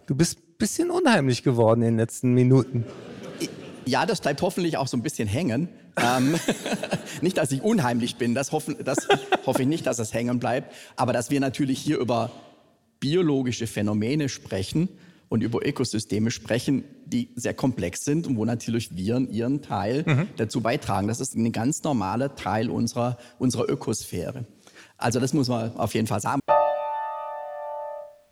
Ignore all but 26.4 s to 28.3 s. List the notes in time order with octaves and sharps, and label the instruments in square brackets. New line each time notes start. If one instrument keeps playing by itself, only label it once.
[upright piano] D5 D#5 F5 F#5 A5 D#6